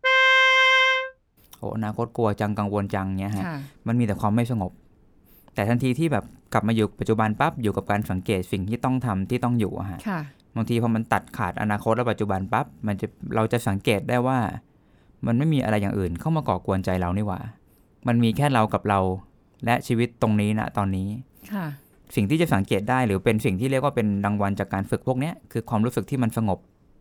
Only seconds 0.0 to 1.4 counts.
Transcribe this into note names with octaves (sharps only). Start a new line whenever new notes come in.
C5